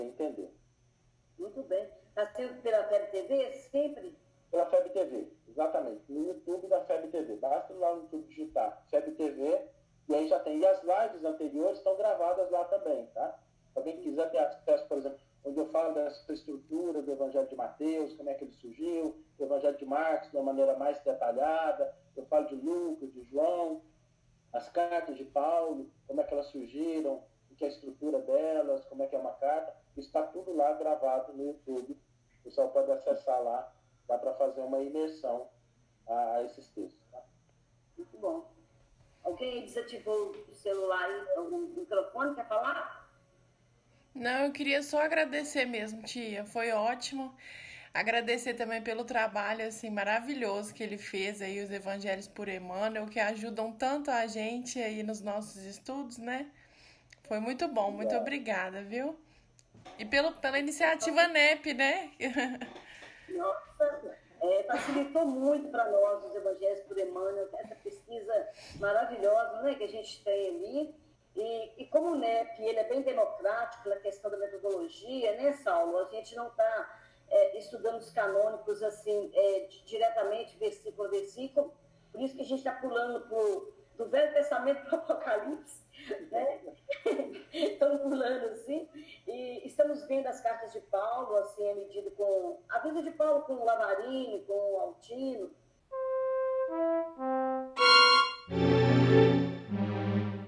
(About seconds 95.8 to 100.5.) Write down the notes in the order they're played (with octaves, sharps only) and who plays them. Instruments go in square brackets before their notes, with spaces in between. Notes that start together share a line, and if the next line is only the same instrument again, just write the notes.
[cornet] C5
E4
C4
[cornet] B4 [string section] C6 C#6 F6
[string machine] F2 B2 C#4 G4 A4 A6
G#2 G3